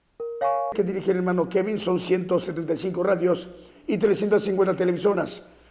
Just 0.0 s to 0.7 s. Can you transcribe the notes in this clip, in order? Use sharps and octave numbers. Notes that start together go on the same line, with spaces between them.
A#4
C#5 F5 G#5 C#6